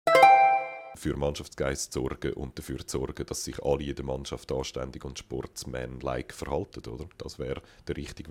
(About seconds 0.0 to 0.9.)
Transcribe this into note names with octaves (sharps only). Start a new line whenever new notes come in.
E5
C5
G5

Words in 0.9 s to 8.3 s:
für Mannschaftsgeist zu sorgen und dafür zu sorgen, dass sich alle in der Mannschaft anständig und sportsman-like verhalten. Oder? Das wäre der richtige